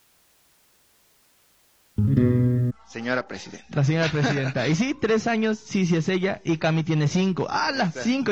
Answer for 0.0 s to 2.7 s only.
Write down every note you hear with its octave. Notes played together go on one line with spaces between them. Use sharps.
G#2
C#3
B2